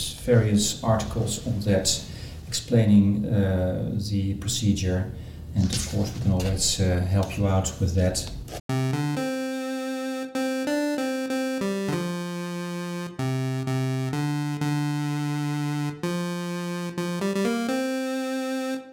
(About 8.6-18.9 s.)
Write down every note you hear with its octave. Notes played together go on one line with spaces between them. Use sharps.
C3
D3
C4
C4
D4
C4
C4
G3
D3
F3
C3
C3
D3
D3
F3
F3
G3
G3
A#3
C4